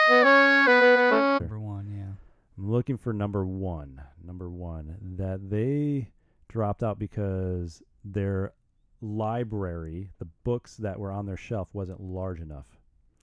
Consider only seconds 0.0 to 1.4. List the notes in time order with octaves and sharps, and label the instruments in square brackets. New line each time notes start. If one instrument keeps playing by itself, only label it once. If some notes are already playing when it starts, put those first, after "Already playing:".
Already playing: [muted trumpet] D#5
[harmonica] B3
[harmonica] C#4 [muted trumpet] C#5
[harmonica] B3 [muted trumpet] B4
[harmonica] B3
B3
A3 C#4